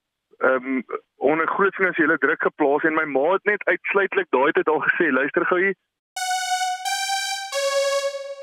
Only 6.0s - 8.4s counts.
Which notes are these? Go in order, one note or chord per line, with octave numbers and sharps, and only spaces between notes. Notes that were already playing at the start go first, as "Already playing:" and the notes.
F#5
G5
C#5